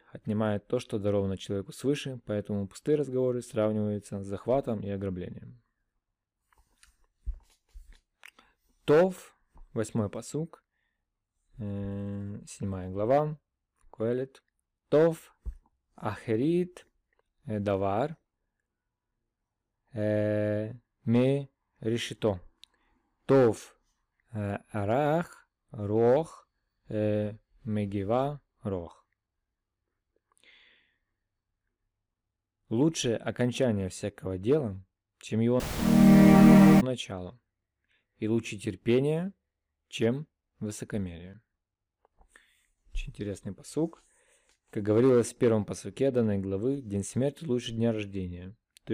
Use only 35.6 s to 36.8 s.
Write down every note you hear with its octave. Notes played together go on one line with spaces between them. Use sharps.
D#3 G3 A#3